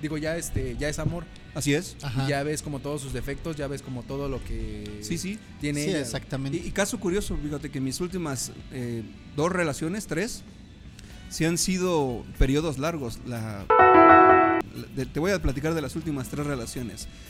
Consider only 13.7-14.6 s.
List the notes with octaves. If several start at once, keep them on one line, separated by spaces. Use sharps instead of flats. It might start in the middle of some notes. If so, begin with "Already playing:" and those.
Already playing: A4 B4
F#4
E4
F#4
F#4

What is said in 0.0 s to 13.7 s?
Digo, ya este, ya es amor. Así es. Y ya ves como todos sus defectos, ya ves como todo lo que sí, sí. tiene sí, exactamente. Y, caso curioso, fíjate que mis últimas eh, dos relaciones, tres, sí han sido periodos largos.